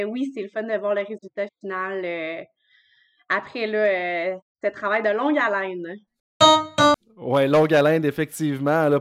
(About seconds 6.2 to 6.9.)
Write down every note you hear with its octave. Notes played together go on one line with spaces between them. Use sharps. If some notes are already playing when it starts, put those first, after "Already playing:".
D#4
D4